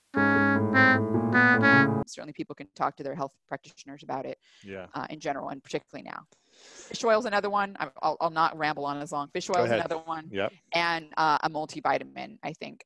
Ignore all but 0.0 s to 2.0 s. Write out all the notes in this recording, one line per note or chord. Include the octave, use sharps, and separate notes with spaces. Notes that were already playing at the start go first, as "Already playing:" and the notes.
G#2 C#4
G#2
A2
A2 C4
A2
A#2
A#2 B3
A2
C#4
C#3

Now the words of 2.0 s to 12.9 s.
Certainly, people can talk to their health practitioners about it yeah. Uh, in general and particularly now. Fish oil is another one. I'll, I'll not ramble on as long. Fish oil is another one. Yep. And uh, a multivitamin, I think.